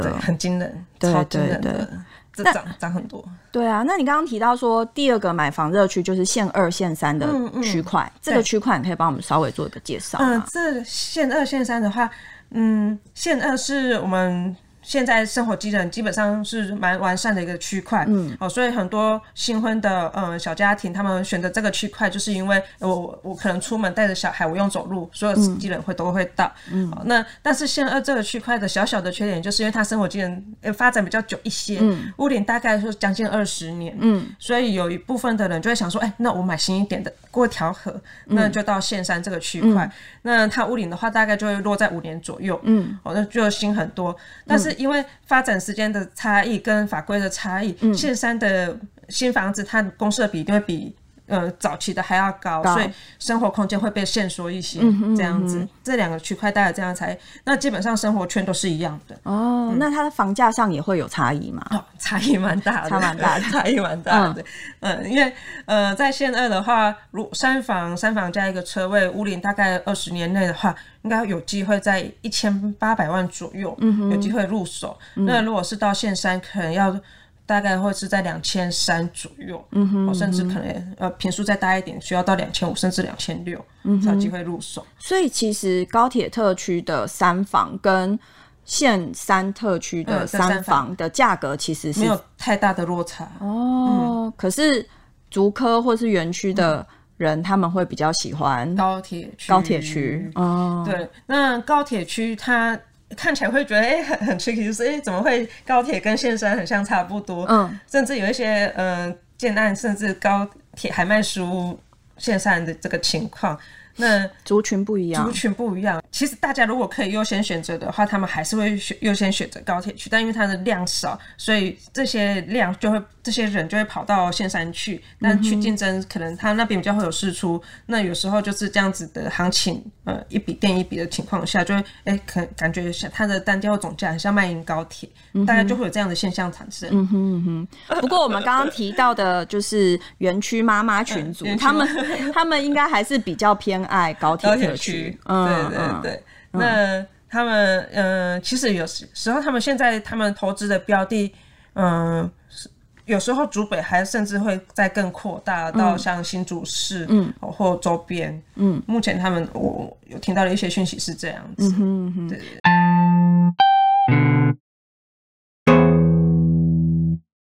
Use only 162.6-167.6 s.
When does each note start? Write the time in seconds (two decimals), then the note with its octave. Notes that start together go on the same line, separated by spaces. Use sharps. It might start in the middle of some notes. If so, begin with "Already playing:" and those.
162.65 F3 A5
163.60 G5
164.08 B2 D3
165.67 E2 B3 G#4 C5 C#5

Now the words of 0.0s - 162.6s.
对，很惊人，对超惊人的，对对对，这涨涨很多。对啊，那你刚刚提到说第二个买房热区就是限二线三的区块，嗯嗯，这个区块你可以帮我们稍微做一个介绍。嗯，这限二线三的话，嗯，限二是我们。现在生活机能基本上是蛮完善的一个区块，嗯，哦，所以很多新婚的嗯小家庭，他们选择这个区块，就是因为我我可能出门带着小孩，我用走路，所有机能会都会到，嗯，哦，那但是现二这个区块的小小的缺点，就是因为它生活机能呃发展比较久一些，嗯，屋顶大概说将近二十年，嗯，所以有一部分的人就会想说，哎，那我买新一点的过条河，那就到线三这个区块，那它屋顶的话大概就会落在五年左右，嗯，哦，那就新很多，但是。因为发展时间的差异跟法规的差异，嗯，线山的新房子它公设比一定会比呃早期的还要高，高，所以生活空间会被限缩一些，嗯，这样子。嗯，这两个区块大概这样才，那基本上生活圈都是一样的。哦，嗯，那它的房价上也会有差异吗？哦，差异蛮大的， 差蛮大的， 差异蛮大的。嗯，嗯，因为呃，在线二的话，如三房三房加一个车位，屋龄大概二十年内的话。应该有机会在一千八百万左右，嗯、有机会入手、嗯。那如果是到线三，可能要大概会是在两千三左右，嗯哼，甚至可能呃平数再大一点，需要到两千五甚至两千六才有机会入手。所以其实高铁特区的三房跟县三特区的三房的价格其实是、嗯、没有太大的落差哦、嗯。可是竹科或是园区的。人他们会比较喜欢高铁区，高铁区哦，对，那高铁区它 看起来会觉得哎、欸、很很 tricky，就是哎、欸、怎么会高铁跟线上很像差不多，嗯，甚至有一些嗯、呃、建案甚至高铁还卖书 线上的这个情况，那族群不一样，族群不一样。其实大家如果可以优先选择的话，他们还是会选优先选择高铁去，但因为它的量少，所以这些量就会这些人就会跑到线山去，那去竞争可能他那边比较会有事出。那有时候就是这样子的行情，呃，一笔垫一笔的情况下，就会哎，可感觉像它的单价或总价很像卖赢高铁，大概就会有这样的现象产生。嗯哼嗯哼。不过我们刚刚提到的就是园区妈妈群组，嗯、他们他们应该还是比较偏爱高铁特区。嗯，对对对。嗯、那他们嗯、呃，其实有时时候他们现在他们投资的标的，嗯、呃。有时候竹北还甚至会再更扩大到像新竹市，嗯，或周边，嗯，目前他们我有听到的一些讯息是这样子，嗯哼，对，对，对。